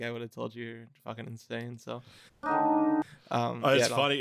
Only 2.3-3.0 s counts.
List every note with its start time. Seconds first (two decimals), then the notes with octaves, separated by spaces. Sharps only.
2.43 D4
2.46 D#4
2.48 D3
2.51 D#3